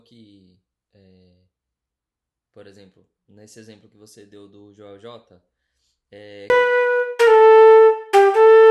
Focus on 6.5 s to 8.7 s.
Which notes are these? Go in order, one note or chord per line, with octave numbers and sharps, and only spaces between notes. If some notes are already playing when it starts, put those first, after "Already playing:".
Already playing: B4
A#4
A4
G4
A4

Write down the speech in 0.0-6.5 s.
que, é, por exemplo, nesse exemplo que você deu do Joel J, é,